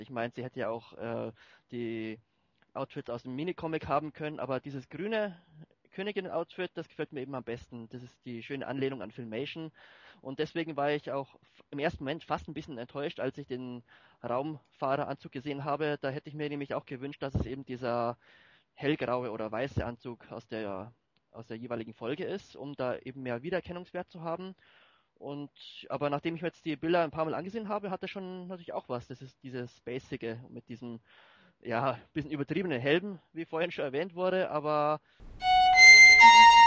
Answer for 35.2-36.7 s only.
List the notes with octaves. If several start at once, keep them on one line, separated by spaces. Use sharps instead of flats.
F#5
C7
A#5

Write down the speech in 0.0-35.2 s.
Ich meine, sie hätte ja auch äh, die Outfits aus dem Minicomic haben können, aber dieses grüne Königin-Outfit, das gefällt mir eben am besten. Das ist die schöne Anlehnung an Filmation. Und deswegen war ich auch im ersten Moment fast ein bisschen enttäuscht, als ich den Raumfahreranzug gesehen habe. Da hätte ich mir nämlich auch gewünscht, dass es eben dieser hellgraue oder weiße Anzug aus der, aus der jeweiligen Folge ist, um da eben mehr Wiedererkennungswert zu haben. Und aber nachdem ich mir jetzt die Bilder ein paar Mal angesehen habe, hat er schon natürlich auch was. Das ist dieses Basice mit diesem ja bisschen übertriebenen Helm, wie vorhin schon erwähnt wurde, aber